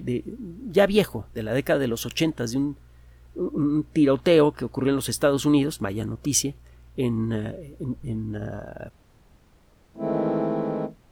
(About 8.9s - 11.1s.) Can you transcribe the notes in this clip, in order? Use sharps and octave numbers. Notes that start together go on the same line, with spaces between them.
D#3 E3 G#3 A3 C4 E4